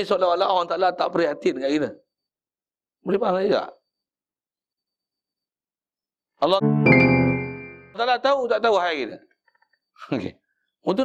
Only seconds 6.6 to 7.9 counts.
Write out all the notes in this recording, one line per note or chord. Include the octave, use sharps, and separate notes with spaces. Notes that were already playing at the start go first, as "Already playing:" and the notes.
Already playing: D3 A3
E2 C3 F3 D7
C7
D7